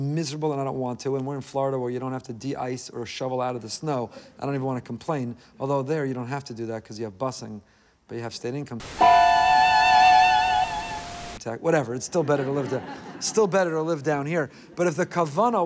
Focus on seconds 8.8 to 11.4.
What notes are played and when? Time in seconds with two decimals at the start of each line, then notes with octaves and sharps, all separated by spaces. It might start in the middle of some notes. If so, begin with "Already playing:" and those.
9.01 F5 F#5 A5 B5